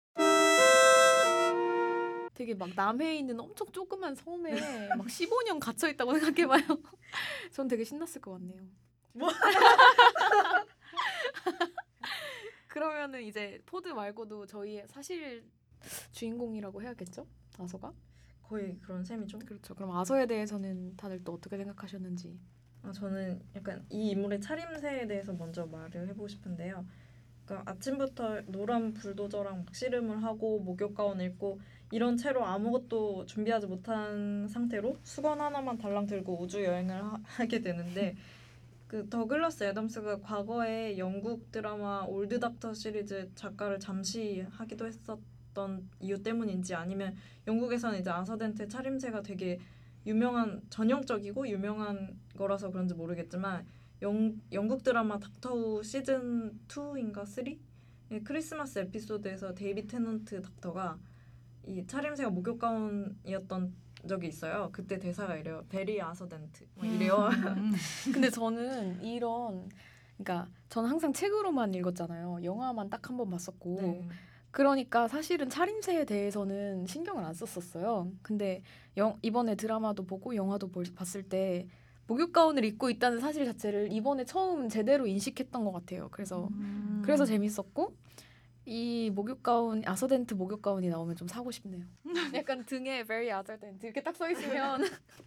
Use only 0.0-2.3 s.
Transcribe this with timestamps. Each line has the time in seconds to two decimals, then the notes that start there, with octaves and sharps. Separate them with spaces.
0.18 D#4 G4 E5
0.58 C5
1.25 F4 A#4